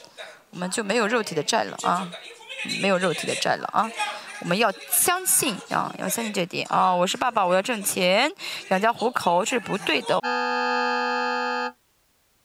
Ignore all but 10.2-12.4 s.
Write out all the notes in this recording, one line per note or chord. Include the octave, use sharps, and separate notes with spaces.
B3 G#5 A5 F6 G6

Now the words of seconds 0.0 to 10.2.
我们就没有肉体的债了啊，没有肉体的债了啊。我们要相信啊，要相信这点啊。我是爸爸，我要挣钱养家糊口，这是不对的。